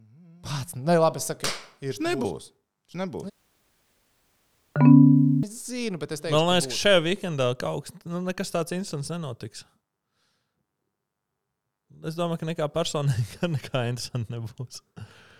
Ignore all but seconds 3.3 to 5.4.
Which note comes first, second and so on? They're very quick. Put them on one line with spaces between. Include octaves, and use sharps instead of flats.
D3 B3 C#4